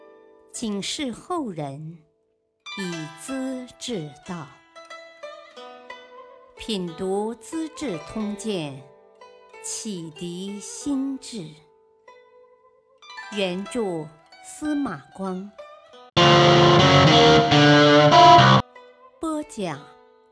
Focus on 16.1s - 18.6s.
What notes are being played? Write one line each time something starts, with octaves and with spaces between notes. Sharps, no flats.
D2 F3
C#3 F#3
D#3 A#3
D3
E4 F4
C2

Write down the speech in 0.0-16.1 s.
警示后人，以资治道。品读《资治通鉴》，启迪心智。原著司马光，